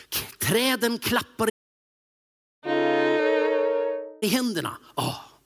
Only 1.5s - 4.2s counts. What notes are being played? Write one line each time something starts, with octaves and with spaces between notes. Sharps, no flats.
C#3 D#4 F4 A4
A#4 C#5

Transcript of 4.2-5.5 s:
i händerna. Oh,